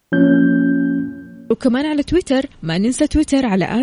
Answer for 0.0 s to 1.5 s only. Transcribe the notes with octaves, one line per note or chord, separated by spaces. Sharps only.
F3 A#3 C#4 G6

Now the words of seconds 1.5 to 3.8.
وكمان على تويتر. ما ننسى تويتر على